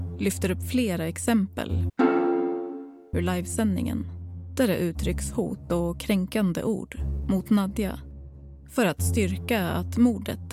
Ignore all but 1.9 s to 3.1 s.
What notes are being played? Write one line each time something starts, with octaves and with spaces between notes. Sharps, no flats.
C4 C#4 F4 A4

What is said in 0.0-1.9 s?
lyfter upp flera exempel